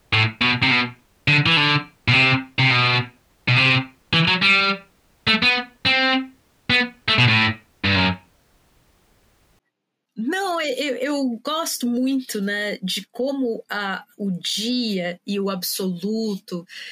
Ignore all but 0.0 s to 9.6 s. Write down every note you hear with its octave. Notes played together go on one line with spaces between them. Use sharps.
A2
B2
C3
B2
D3
E3
D3
B2
C3
C3
B2
B2
C3
E3
F#3
G3
A3
B3
C4
B3
A3
B2
A2
G2
F#2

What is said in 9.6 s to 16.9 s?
Não, eu, eu, gosto muito, né, de como a, o dia e o absoluto